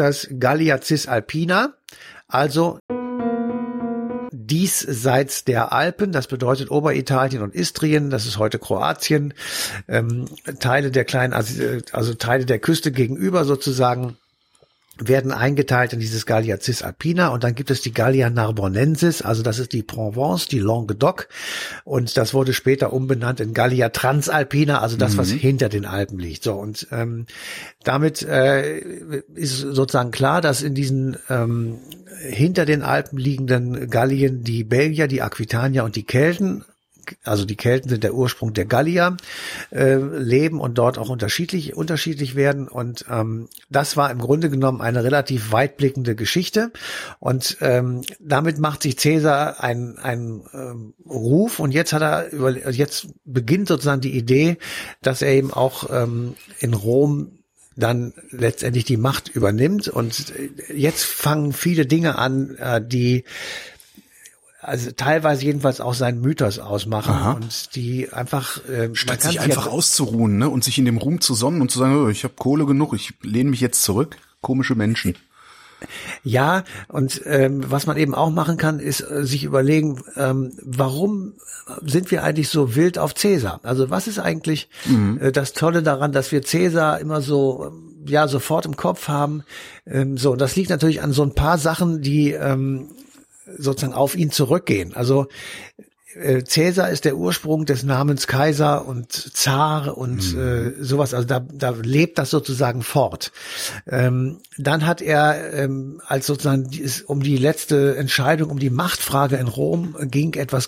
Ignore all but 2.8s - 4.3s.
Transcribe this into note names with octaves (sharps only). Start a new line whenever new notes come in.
B3
A#3
B3
A#3
B3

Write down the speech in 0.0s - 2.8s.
das Gallia Cisalpina, also